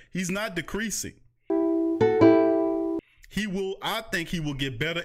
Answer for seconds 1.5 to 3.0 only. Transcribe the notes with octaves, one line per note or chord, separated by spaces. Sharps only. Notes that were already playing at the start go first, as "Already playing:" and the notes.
Already playing: E4 G4
F#4 A4
E4 G4